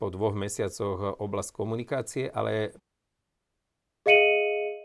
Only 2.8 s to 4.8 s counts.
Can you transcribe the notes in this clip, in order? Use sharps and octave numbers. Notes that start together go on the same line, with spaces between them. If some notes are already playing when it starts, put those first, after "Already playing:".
G#4 D#5 F5 C#7 D#7 F#7